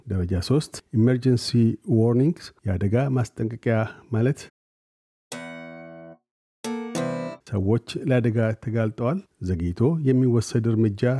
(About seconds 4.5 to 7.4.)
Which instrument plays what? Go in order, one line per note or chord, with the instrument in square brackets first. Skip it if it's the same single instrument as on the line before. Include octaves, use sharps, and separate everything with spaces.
[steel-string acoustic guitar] E2 F#5
[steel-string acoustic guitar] A#3 F#5 [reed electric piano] A4
[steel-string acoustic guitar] G2 C3 E4 [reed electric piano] E3 B3 C5